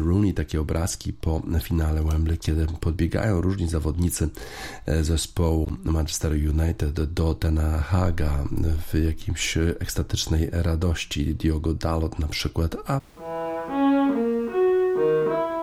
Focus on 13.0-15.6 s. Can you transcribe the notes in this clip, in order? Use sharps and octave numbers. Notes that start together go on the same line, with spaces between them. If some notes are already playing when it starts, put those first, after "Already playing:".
E3
C#4
A#3
F#4
D#3
E4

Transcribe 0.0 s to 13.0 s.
Rooney takie obrazki po finale Wembley, kiedy podbiegają różni zawodnicy zespołu Manchester United do Tena Haga w jakimś ekstatycznej radości. Diogo Dalot na przykład, a